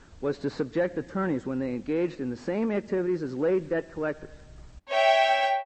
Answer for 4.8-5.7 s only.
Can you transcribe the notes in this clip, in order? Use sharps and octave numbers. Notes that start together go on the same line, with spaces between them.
C#5 E5 G5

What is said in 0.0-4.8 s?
was to subject attorneys when they engaged in the same activities as lay debt collectors